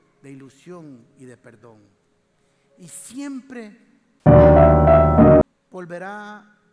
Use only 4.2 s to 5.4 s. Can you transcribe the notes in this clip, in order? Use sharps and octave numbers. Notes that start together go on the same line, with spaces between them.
D#2 D3 F#3 A#3 D5
E5
E5
D3 F#3 A#3 D#5